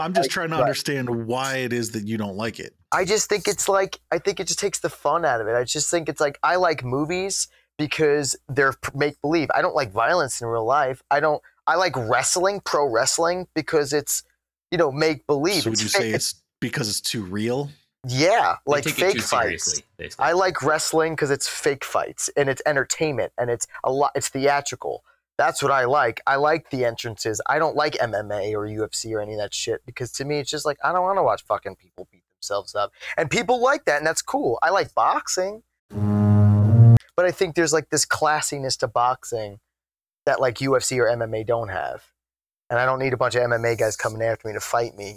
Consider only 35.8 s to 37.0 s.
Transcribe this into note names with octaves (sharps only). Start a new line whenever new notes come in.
G#2
A#2